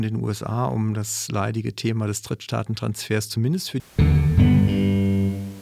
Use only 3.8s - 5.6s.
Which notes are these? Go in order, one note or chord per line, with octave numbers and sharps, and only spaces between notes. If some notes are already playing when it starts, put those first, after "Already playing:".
D#2 D3
G2 D3 B3
G2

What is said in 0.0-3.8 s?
den USA, um das leidige Thema des Drittstaatentransfers zumindest für